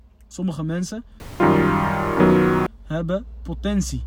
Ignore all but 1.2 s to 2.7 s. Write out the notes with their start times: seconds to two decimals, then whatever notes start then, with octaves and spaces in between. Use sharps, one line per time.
1.40 F#2 D#3 G3 F4
2.17 F#2 D#3 F#3 B3